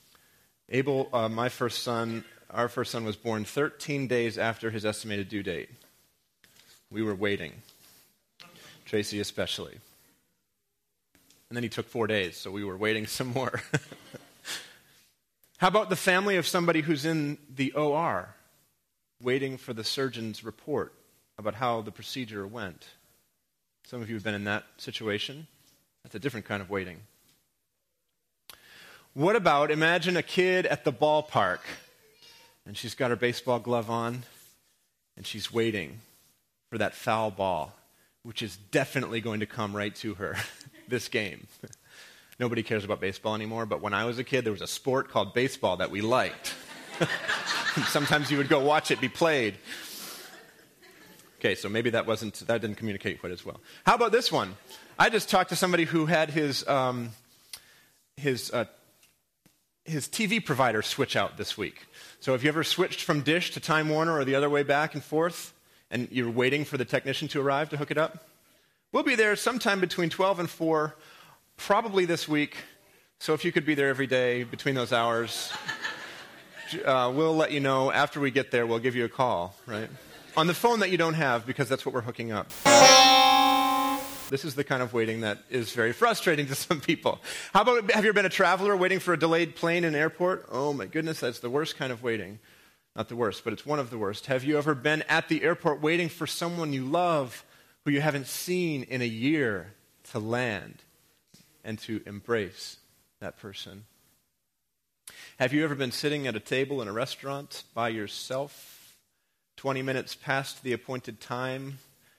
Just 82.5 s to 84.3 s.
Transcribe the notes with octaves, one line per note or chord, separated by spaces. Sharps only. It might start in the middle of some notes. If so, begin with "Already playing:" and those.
A#2 C#4
C4 C#4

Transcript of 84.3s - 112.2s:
This is the kind of waiting that is very frustrating to some people. How about have you ever been a traveler waiting for a delayed plane in an airport? Oh my goodness, that's the worst kind of waiting. Not the worst, but it's one of the worst. Have you ever been at the airport waiting for someone you love who you haven't seen in a year to land and to embrace that person? Have you ever been sitting at a table in a restaurant by yourself, 20 minutes past the appointed time,